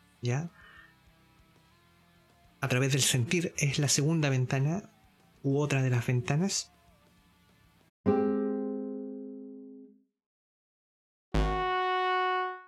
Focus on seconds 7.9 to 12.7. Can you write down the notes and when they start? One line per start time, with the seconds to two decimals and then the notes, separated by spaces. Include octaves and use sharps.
8.06 G#3 C4 G4
11.34 G#1 F#4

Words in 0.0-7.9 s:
¿ya? A través del sentir es la segunda ventana u otra de las ventanas.